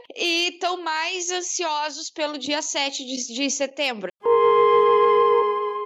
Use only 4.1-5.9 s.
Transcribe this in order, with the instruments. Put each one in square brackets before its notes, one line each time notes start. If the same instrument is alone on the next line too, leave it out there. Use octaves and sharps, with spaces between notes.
[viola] G#4 C6 [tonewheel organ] A#4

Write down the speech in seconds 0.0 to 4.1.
e estão mais ansiosos pelo dia 7 de, de setembro.